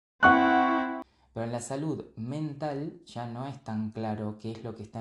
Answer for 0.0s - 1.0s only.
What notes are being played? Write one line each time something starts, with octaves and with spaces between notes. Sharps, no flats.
C4 E4 F#5 C#6 F#6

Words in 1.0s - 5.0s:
Pero en la salud mental ya no es tan claro qué es lo que está